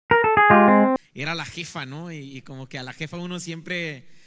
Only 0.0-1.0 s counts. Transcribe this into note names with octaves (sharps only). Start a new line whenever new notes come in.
A#4
A4
G#4
G#3 F4 G4
C4